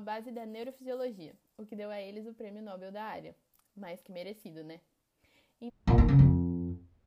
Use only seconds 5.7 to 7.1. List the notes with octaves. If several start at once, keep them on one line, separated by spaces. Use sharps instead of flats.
A#2
D#3
C#3
F2